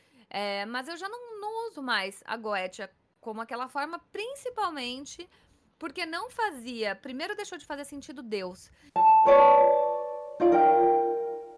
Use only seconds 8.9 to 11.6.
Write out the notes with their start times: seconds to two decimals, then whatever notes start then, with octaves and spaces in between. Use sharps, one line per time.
8.96 A5
9.25 B4 C#5 D5 A5
10.40 D#4 F4 D5
10.52 A#4 G5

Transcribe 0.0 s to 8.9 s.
É, mas eu já não, não uso mais a goetia como aquela forma, principalmente porque não fazia. Primeiro deixou de fazer sentido Deus.